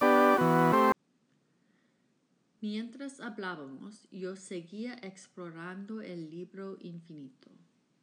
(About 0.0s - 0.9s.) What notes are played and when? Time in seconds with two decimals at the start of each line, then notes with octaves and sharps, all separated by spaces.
0.01 B3 D4 G4 D5
0.37 E3 B3 F#4
0.72 A3 C4 G4 C5